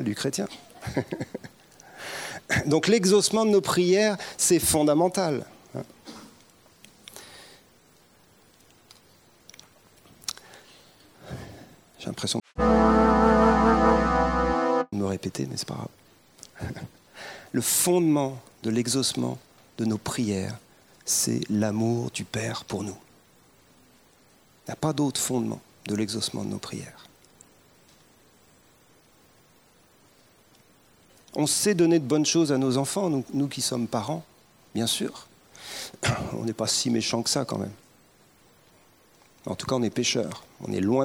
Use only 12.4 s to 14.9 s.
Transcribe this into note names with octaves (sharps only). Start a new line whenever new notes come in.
B1 E3 A3 B3 C4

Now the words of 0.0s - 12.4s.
du chrétien. Donc l'exaucement de nos prières, c'est fondamental. L'impression